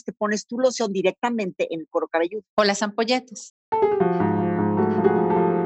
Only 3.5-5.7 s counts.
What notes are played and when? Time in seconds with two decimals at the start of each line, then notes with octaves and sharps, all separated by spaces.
3.72 A4
3.82 G#4
3.91 G4
4.00 F3 F#4
4.20 G#2
4.39 F3
4.58 G#2
4.77 A3 F#4
4.98 F3
5.04 F#4 G#4
5.16 F3
5.30 G4 A4
5.36 F3